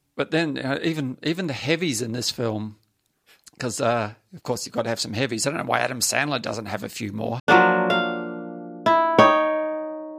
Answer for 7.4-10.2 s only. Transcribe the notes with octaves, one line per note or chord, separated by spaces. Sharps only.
F3 F#3 A#3 D4
F5
E4
D#4 C#5 G5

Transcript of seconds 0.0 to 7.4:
but then uh, even even the heavies in this film because uh, of course you've got to have some heavies. I don't know why Adam Sandler doesn't have a few more.